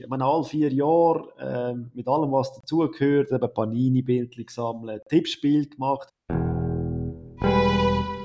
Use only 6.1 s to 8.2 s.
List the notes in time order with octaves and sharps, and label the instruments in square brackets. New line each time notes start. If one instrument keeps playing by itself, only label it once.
[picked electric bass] E1 E2
[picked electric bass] E1 G3 G#3 [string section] B4